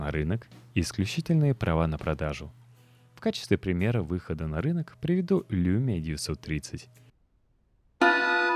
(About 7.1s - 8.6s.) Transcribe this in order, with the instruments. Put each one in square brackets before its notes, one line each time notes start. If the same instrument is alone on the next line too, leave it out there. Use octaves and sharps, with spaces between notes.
[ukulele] F4 [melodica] B4 A5 D#6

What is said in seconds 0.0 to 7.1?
на рынок и исключительные права на продажу– в качестве примера выхода на рынок приведу Lumia 930,